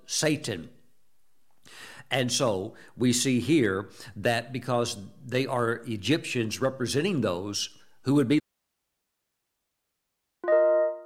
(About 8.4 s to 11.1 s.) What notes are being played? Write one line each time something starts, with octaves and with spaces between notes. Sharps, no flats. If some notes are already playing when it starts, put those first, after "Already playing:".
F4 A#4 D#5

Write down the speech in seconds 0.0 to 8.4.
Satan. And so we see here that because they are Egyptians representing those who would be